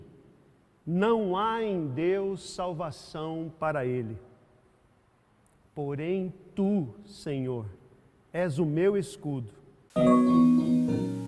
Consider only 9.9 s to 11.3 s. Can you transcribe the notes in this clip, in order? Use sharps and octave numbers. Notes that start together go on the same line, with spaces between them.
D#3 F#3 B3 D#5
C#5
E3 B3 D#4
E3 B3 D#4
A#2 F#3 C#4 A#4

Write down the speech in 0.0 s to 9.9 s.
não há em Deus salvação para ele. Porém, tu, Senhor, és o meu escudo,